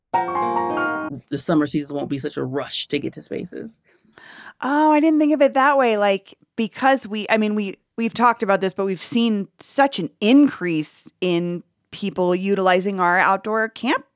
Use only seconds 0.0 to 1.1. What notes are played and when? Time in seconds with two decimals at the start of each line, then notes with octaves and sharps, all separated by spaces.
0.13 F3 F#5 A#5
0.28 C#6
0.35 G#5 C6
0.42 A#3
0.56 A#5 C#6
0.70 D#4
0.77 C#6 F6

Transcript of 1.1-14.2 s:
the summer season won't be such a rush to get to spaces. Oh i didn't think of it that way like because we i mean we we've talked about this but we've seen such an increase in people utilizing our outdoor camp